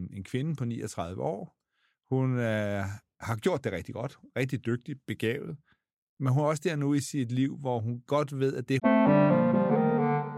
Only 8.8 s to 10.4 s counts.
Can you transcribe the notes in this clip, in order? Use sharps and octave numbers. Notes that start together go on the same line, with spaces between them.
A3 C4
D3 G3
A#2 F3
F3 G3
D3 A3
D#3
A#3
D3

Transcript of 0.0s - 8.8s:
en kvinde på 39 år. Hun øh, har gjort det rigtig godt, rigtig dygtig, begavet. Men hun er også der nu i sit liv, hvor hun godt ved, at det,